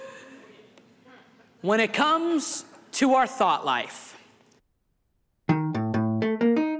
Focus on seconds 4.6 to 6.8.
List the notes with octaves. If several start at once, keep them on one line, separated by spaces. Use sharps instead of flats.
D#3
A2
A2
A3
A#3
D#4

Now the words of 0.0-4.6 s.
When it comes to our thought life,